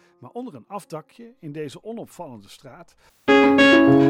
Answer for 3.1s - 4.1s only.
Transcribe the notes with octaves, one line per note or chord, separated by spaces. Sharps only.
C#4 G#4
C#4
C#4 C#5
E4
C#3